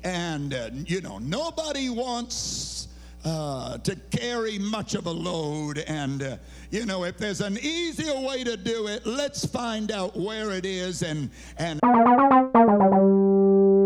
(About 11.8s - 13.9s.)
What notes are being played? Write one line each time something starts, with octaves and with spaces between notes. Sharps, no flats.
B3
A#3
B3
C#4
C4
A#3
G#3
G3
G3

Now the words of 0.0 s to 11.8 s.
And, uh, you know, nobody wants uh, to carry much of a load. And, uh, you know, if there's an easier way to do it, let's find out where it is and, and